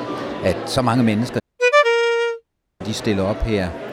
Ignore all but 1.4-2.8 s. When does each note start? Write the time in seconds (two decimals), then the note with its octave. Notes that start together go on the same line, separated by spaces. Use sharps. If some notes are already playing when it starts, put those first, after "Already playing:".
1.60 B4
1.72 D5
1.84 A#4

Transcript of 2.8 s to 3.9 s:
de stiller op her